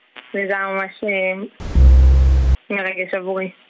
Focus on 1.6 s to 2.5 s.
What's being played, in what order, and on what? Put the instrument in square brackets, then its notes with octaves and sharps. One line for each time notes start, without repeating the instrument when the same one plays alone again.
[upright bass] C2